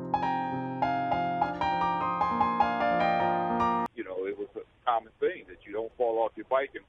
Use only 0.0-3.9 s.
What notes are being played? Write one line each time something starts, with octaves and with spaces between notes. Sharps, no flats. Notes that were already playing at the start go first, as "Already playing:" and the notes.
Already playing: C3 F3 C4 D#4
G#5
C4 G5 A#5
C3
D#4 F5 G#5
F3 F5 G#5
D4 F5 G#5
G5 A#5
F3
A#5 D6
F3 C6 D#6
G#5 C6
A#3
G#5 C6
D4 F5 G#5
D5 F5
F3
D#5 G5
F3 G5 A#5
A#3
A#5 D6